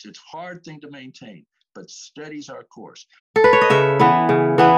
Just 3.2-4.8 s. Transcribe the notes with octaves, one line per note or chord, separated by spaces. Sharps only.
A4
B4
C#5
D#5
C#3 E5
E3 B3 E4
C#3
E3 B3 E4